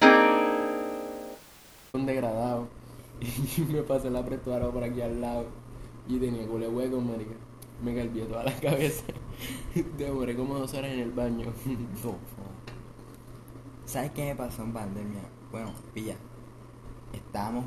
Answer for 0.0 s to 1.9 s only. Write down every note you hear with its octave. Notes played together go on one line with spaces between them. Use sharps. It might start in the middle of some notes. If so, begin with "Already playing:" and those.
A#3 C4 D4 D#4 G#4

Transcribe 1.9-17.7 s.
un degradado. Y me pasé la presto barba por aquí al lado y tenía cule hueco, marica. Me calvié toda la cabeza. Demoré como dos horas en el baño. ¿Sabes qué me pasó en pandemia? Bueno, pilla. Estábamos